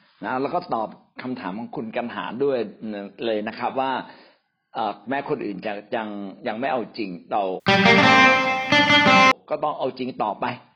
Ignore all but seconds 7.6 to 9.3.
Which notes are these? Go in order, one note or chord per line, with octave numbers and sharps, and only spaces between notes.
G3
A#3
D4
C4
D4
D4
C4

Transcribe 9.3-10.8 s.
ก็ต้องเอาจริงต่อไป